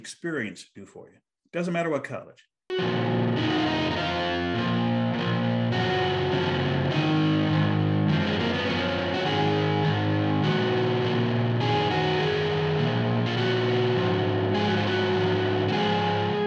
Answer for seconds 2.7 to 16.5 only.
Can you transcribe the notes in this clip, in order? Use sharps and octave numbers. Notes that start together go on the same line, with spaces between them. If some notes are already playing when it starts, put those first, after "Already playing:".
Already playing: F#4
A#2 F3
F2 F3 D#4
F#4
F4
D#4
D#4
F2 F3 F4
A#2 F3
A#2
F3
F#2 C#3 F3 F#4
F#2 C#3 F3
G#2 D#3 D#4
G#2 D#3
F#2 F3
G#3
A#3
B3
F#2 F3 C#4
F#4
G#2 D#3 G#4
G#2 D#3
A#2 F3 F#4
A#2 F3
F#2 D#3 G#4
F#4
F#2 D#3 G#4
A#2 F3
F4
A#2 F3 F#4
G#2 F3
G#2 F3 G#4
F#4
F4
F#4
G#2 F3
F#4
G#2 F3 G#4